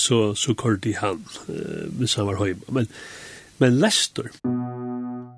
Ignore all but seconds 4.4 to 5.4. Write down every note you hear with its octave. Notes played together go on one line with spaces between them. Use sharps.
B2